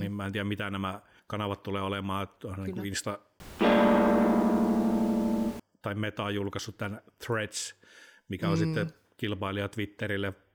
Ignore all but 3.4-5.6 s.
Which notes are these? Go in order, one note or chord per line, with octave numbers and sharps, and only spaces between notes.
A2 G3 G#3 A#3 D4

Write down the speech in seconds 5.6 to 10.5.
tai Meta on julkaissut tämän Threads, mikä on mm. sitten kilpailija Twitterille